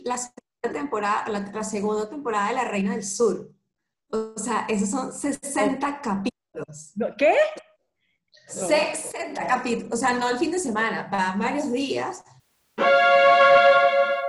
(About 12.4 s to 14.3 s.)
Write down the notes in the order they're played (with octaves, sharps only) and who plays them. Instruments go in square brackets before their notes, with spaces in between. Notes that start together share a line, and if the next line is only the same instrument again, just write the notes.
[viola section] C#5 F5